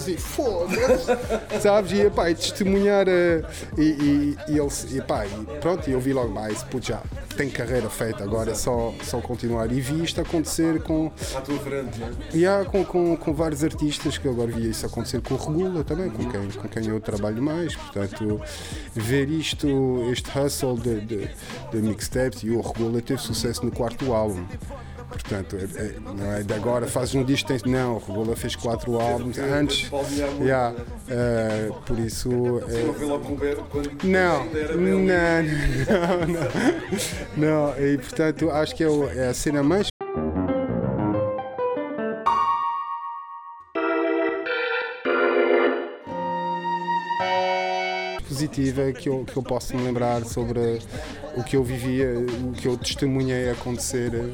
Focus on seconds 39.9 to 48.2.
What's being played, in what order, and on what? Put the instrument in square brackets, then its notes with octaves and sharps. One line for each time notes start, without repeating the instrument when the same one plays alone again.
[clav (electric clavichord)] G4
D#2
F#2
C4
A#1
C2
G#2
C5
G5
B4
D4
A3
[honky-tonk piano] A#5 C#6 D6
[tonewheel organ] E4 G4 A#4 E5
A#4 B4 G5 A5
C4 F4 G#4 A#4 B4 D5
[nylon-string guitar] F3 C4 D4 [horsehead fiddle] A#5
[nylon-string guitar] F#3 [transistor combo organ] E5 G5 [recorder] F#5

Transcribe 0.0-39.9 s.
assim foda-se. Sabes? E, epá, e testemunhar uh, e, e, e, ele e, pá, e pronto e eu vi logo mais putz, já tem carreira feita agora é só, só continuar. E vi isto acontecer com à tua frente né? yeah, com, com, com vários artistas que agora vi isso acontecer com o Regula também com quem, com quem eu trabalho mais. Portanto ver isto este hustle de, de, de mixtapes e o Regula teve sucesso no quarto álbum Portanto, é, é, não é de agora fazes um disco, tens, não, o Regula fez quatro álbuns antes. Yeah, uh, por isso. Você não logo quando não, não, não, não, não. E portanto, acho que é, é a cena mais